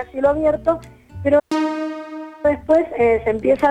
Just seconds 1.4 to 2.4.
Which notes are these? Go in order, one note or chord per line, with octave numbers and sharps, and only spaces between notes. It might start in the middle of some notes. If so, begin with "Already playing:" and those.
D#4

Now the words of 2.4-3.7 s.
después eh, se empieza